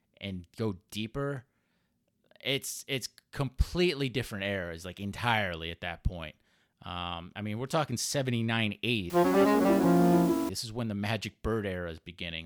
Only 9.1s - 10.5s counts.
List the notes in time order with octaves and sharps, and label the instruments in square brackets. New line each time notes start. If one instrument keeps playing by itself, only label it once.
[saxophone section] F3
[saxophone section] F#3 [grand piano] C#4
[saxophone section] G3
[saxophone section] G#3 [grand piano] C#4
[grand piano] A#3
[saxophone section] F#3
[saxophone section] G3 [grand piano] E4
[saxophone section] F#3
[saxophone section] F3 [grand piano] C#4
[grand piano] A#3
E4
E4